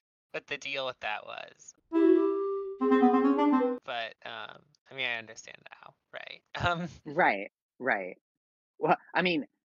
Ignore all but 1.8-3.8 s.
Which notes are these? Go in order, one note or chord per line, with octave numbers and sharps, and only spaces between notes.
E4 G4
F#4
G4
C4 G#4
C4
B3
C4
C#4
D4
C4
B4